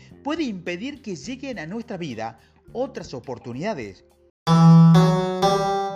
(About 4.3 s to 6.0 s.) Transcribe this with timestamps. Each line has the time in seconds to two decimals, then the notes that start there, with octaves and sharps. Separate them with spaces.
4.47 E3
4.95 F#3
5.42 G3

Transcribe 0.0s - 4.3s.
puede impedir que lleguen a nuestra vida otras oportunidades,